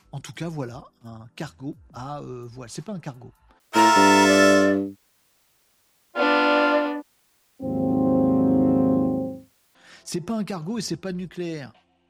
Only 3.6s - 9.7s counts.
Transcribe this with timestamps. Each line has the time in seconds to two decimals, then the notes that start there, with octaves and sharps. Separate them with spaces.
3.75 A2 F4 A4 E5 A#5
3.96 G2
4.28 D5
6.16 B3 D4 F4 D5
7.62 D#2 G#2 F3 F#3 C4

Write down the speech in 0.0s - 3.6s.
En tout cas, voilà, un cargo à euh, voile. C'est pas un cargo.